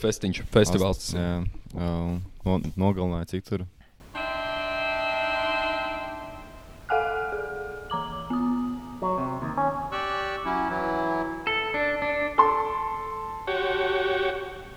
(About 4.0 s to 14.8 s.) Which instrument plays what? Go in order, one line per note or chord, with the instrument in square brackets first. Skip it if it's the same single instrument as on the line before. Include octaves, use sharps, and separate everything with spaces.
[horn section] D4 D#4 E5 G5 C6
[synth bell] A4 F5 F#5 G#5 F6 F#6
G#4
E3 A#5 D6 F#7
B3 D#6
[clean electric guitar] F#3
C3
D#2
C#4
[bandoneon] G4 D5 C#6 E6 F#6
F#3 C#4 E4
E3 F#3 E4
[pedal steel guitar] A4
D4
D4
[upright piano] A4 C6
[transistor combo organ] F#4 G4 C#5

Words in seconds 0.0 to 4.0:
festiņš, festivāls. Jā, no, nogalināja cik tur.